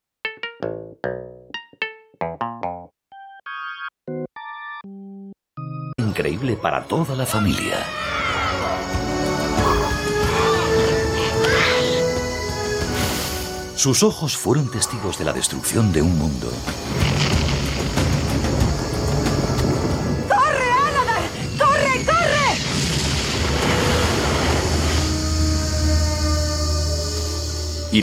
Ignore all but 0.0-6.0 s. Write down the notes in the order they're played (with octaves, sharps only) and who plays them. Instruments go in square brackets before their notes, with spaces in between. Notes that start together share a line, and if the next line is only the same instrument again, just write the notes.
[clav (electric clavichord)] A4
A#4
A1
B1
A#5
A4
E2
A#2
F2
[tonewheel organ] G5
C#6 D#6 F6 G6 G#6
D#3 B3 F#4 C5
A5 A#5 D6 A6
G3
C3 D#3 D#6